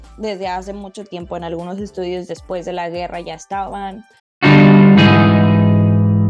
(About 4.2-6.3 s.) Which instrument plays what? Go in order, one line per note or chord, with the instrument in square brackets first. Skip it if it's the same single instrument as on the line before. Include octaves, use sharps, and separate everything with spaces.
[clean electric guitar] D3 G3 D4 D#4 F4 F#4
G#2 E3 D#4 G#4